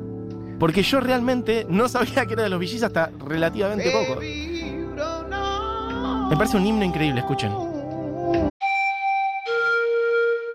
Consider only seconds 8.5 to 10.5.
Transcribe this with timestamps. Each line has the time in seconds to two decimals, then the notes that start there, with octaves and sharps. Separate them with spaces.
8.61 G5
9.46 A#4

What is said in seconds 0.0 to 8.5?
Porque yo realmente no sabía que era de los VGs hasta relativamente poco. Me parece un himno increíble, escuchen.